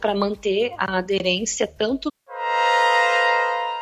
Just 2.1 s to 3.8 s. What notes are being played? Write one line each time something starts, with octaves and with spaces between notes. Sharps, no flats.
A4 B4 C5 D#5 F5 A#5